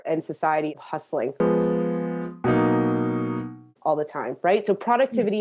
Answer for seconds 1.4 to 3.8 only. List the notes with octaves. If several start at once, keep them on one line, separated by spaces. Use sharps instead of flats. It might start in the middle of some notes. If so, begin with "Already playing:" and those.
Already playing: F3 G#3 B3
B2 F#3 A#3 D#4